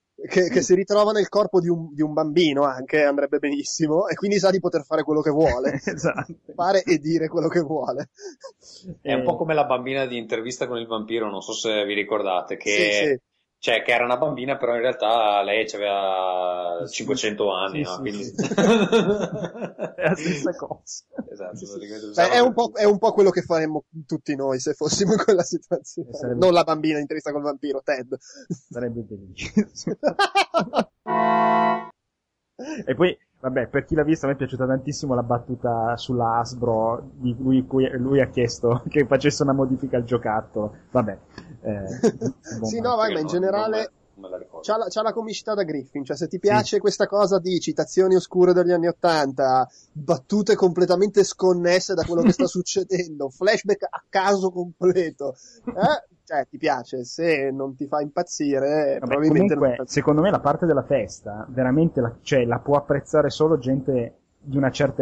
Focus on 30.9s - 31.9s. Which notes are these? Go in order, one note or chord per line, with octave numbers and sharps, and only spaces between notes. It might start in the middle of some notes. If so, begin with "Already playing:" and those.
E3 A3 F4 F#4 B5